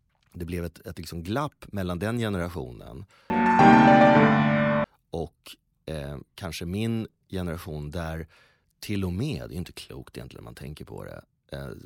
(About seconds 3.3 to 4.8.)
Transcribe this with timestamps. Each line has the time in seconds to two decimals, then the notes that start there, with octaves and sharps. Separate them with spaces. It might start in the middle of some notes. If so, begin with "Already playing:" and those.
Already playing: G2 F#3 A#3 A5
3.46 A5
3.59 D2 C3 D#3 G3 A#3 G5
3.73 A5
3.87 D5
4.01 D5
4.15 G2 D3 A3